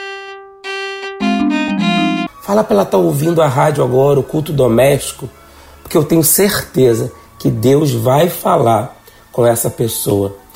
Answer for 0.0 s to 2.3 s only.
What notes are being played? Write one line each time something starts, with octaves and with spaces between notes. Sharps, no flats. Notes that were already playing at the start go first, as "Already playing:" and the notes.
Already playing: G4
G4
G#3 C4 F4
B3 D4
D#4
G3
F3 G#3 F4
C4 D#4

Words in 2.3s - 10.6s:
fala para ela estar tá ouvindo a rádio agora, o culto doméstico, porque eu tenho certeza que Deus vai falar com essa pessoa.